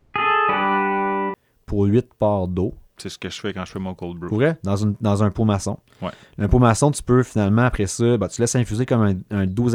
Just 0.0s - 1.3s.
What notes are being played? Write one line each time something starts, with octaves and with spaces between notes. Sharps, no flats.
G#4 A4
G3 D4 G4 B4 F#5